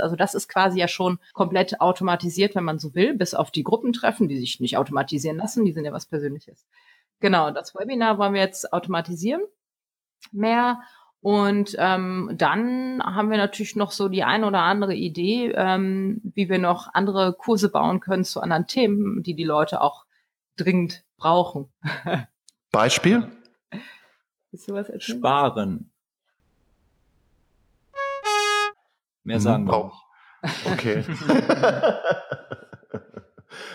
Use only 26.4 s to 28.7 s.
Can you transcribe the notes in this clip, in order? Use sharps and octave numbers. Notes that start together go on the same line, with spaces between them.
C#5
G#4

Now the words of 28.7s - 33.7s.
Mehr sagen wir auch. Okay.